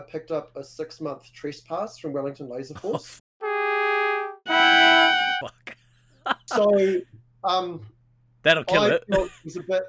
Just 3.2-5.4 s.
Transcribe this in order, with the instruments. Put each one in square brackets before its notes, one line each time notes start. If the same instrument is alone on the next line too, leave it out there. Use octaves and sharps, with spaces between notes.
[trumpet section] G4 G#4
[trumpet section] E4 [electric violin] F#5 G5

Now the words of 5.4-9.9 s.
Oh Force. fuck. so, um, That'll kill I it. felt it was a bit